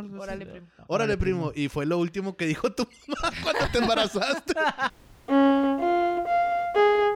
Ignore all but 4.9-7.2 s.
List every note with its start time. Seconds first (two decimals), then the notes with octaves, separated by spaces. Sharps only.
5.29 C#4
5.80 F4
6.28 F5
6.75 G#4